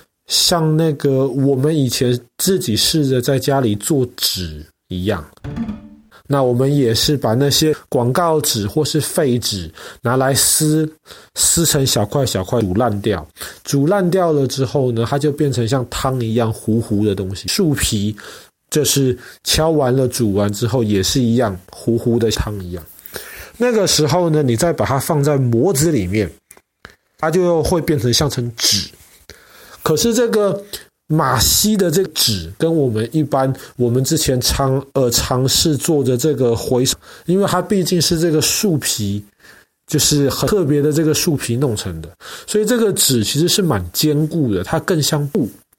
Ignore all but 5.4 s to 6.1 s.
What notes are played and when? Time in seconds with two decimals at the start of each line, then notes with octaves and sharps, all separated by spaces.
5.44 D3
5.50 G3
5.56 A#3
5.62 G#3
5.68 D4